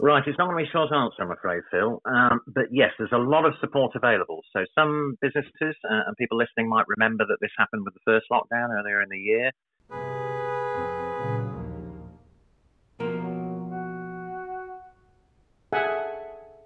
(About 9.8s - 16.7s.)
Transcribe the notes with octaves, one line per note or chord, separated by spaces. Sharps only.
G1 C3 G#4 B4
F2 C4
A#2 C#3 F#3
A#1 D#2 A#3
B2 F3 A#3 A#4
F#3
F#4
G#4 A4 E5 F#5 G#5 A5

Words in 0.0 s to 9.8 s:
Right, it's not going to be a short answer, I'm afraid, Phil. Um, but yes, there's a lot of support available. So some businesses uh, and people listening might remember that this happened with the first lockdown earlier in the year.